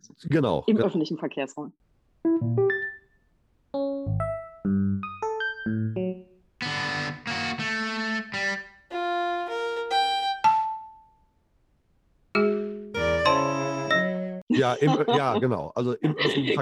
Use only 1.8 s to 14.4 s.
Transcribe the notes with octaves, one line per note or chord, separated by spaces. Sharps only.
E4
A#2
G4
A6
C#4
G#1
E5
G2
D#6
A4
G6
A2
F#3
D3 B3
A#3 F#4
A3
G3
F4
A#4
G5
A5
G#3 F#4 G#4
E2 A#4 D5
C#3 E4 C5 A5 C6
F#3 D#5 E6 A#6